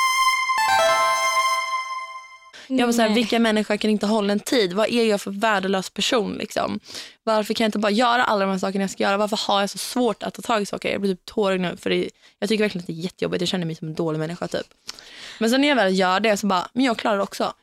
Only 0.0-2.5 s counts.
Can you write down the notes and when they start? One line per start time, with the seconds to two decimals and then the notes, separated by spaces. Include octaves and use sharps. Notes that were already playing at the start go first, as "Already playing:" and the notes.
Already playing: C6
0.58 A5
0.68 G5
0.79 E5
0.89 C6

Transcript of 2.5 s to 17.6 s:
Jag var så här, vilka människor kan inte hålla en tid? Vad är jag för värdelös person? Liksom? Varför kan jag inte bara göra alla de här sakerna jag ska göra? Varför har jag så svårt att ta tag i saker? Jag blir typ tårig nu, för det, jag tycker verkligen att det är jättejobbigt. Jag känner mig som en dålig människa typ. Men sen när jag väl gör det så bara, men jag klarar det också.